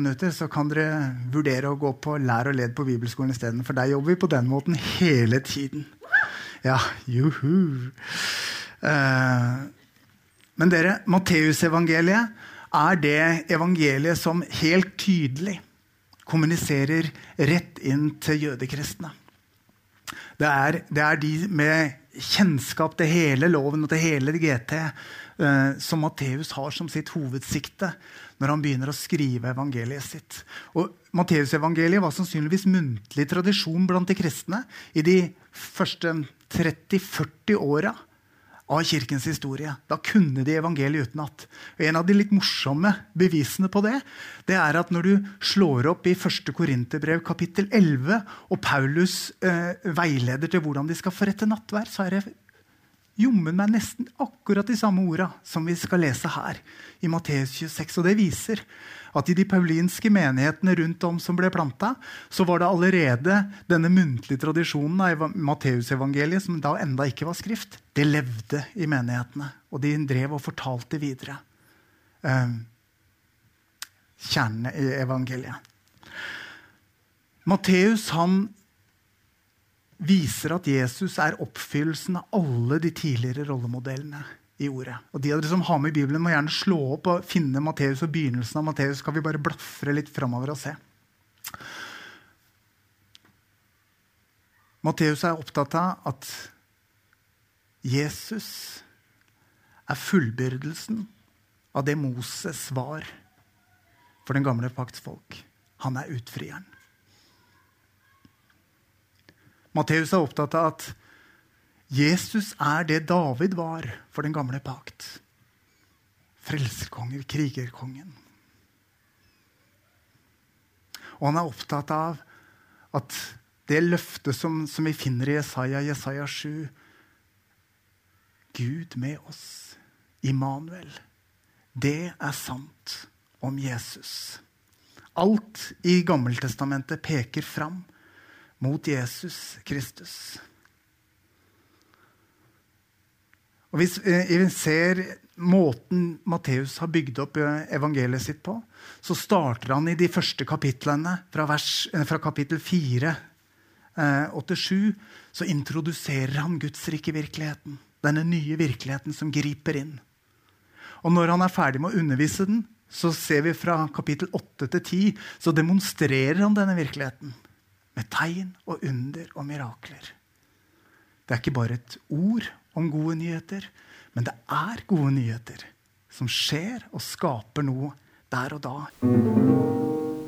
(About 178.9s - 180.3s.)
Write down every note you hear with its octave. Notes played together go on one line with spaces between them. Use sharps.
B2
A#2
A3
C3
D#3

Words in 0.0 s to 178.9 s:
minutter, så kan dere vurdere å gå på lær og led på bibelskolen isteden. For der jobber vi på den måten hele tiden. Ja, juhu. Uh, men dere, Matteusevangeliet er det evangeliet som helt tydelig kommuniserer rett inn til jødekristne. Det er, det er, de med kjennskap til hele loven og til hele GT eh, som Matteus har som sitt hovedsikte når han begynner å skrive evangeliet sitt. Og Matteusevangeliet var sannsynligvis muntlig tradisjon blant de kristne i de første 30-40 åra av kirkens historie. Da kunne de evangeliet utenat. En av de litt morsomme bevisene på det, det er at når du slår opp i 1. Korinterbrev kapittel 11, og Paulus eh, veileder til hvordan de skal forrette nattvær, så er det jommen meg nesten akkurat de samme orda som vi skal lese her i Matteus 26. Og det viser at i de paulinske menighetene rundt om som ble planta, så var det allerede denne muntlige tradisjonen av Matteusevangeliet, som da enda ikke var skrift, det levde i menighetene. Og de drev og fortalte videre eh, kjernene i evangeliet. Matteus han viser at Jesus er oppfyllelsen av alle de tidligere rollemodellene i ordet. Og De av dere som har med Bibelen, må gjerne slå opp og finne Matteus og begynnelsen av Matteus. Skal vi bare blafre litt framover og se. Matteus er opptatt av at Jesus er fullbyrdelsen av det Moses var for den gamle pakts folk. Han er utfrieren. Matteus er opptatt av at Jesus er det David var for den gamle pakt. Frelserkongen, krigerkongen. Og han er opptatt av at det løftet som, som vi finner i Jesaja, Jesaja 7 Gud med oss, Immanuel, det er sant om Jesus. Alt i Gammeltestamentet peker fram mot Jesus Kristus. Og Hvis eh, vi ser måten Matteus har bygd opp eh, evangeliet sitt på, så starter han i de første kapitlene, fra, vers, eh, fra kapittel 4 og til 7, så introduserer han Guds rike virkeligheten. Denne nye virkeligheten som griper inn. Og når han er ferdig med å undervise den, så ser vi fra kapittel 8 til 10, så demonstrerer han denne virkeligheten med tegn og under og mirakler. Det er ikke bare et ord om gode nyheter, men det er gode nyheter som skjer og skaper noe der og da